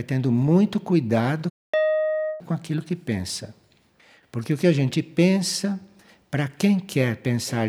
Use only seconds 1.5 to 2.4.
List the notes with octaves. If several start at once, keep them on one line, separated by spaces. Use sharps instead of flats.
D#5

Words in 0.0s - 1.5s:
tendo muito cuidado